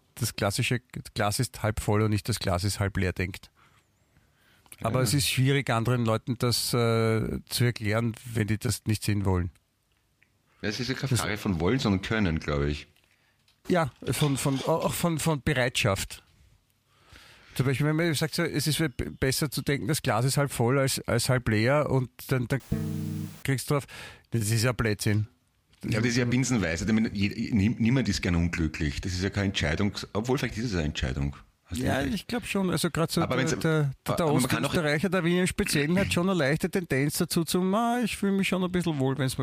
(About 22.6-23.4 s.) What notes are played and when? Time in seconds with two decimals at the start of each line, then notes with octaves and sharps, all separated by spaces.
22.72 G2 D#3 A3